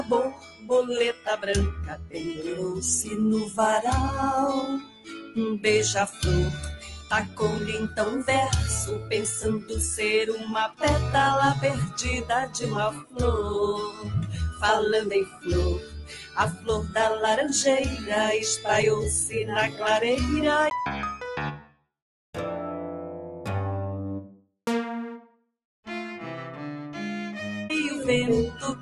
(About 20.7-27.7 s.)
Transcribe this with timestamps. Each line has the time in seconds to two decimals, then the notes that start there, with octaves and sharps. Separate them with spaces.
20.71 B5
20.86 C#2
21.03 D#6
21.21 B4
21.37 D2
22.34 F2 E3 D4
23.46 G2 C#4
24.67 A#3
25.84 A3 F4
26.18 C3 E3
26.53 D3
26.93 G#3 F4
27.35 G#2 D#5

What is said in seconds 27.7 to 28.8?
e o vento